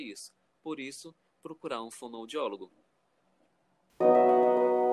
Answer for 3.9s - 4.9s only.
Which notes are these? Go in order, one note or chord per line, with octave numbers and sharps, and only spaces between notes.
F#3 B3 D#4 D#5
E5
F#5
D#5
B4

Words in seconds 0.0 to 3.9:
isso. Por isso, procurar um fonoaudiólogo.